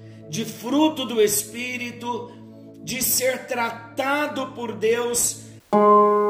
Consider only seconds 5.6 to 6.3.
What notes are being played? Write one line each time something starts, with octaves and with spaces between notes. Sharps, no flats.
G#3